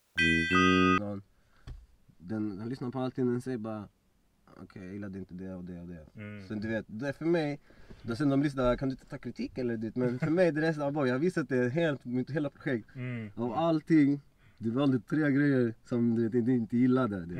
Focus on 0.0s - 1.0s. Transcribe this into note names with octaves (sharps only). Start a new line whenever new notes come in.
E2 G6 B6 D#7 G7
F#2 D#6 F#6 B6 E7